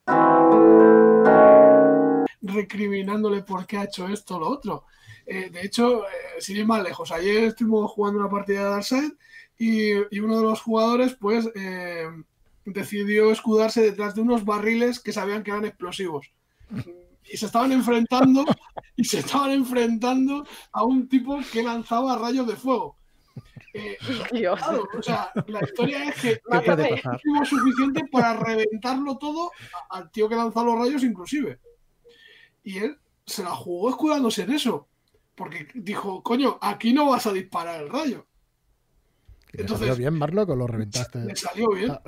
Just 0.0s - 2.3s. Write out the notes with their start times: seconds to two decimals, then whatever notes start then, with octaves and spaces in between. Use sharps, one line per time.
0.08 E3 C4 E4 F#4
0.52 A3 E4
0.79 C5
1.25 D#3 C#4 F#4 C6